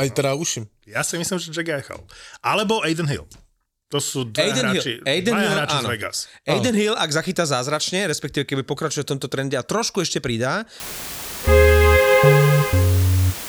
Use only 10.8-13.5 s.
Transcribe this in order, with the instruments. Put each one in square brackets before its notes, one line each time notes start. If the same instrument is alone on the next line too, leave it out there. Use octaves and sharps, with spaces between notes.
[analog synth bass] D#2 [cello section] G#4 C5
[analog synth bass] D3
F#2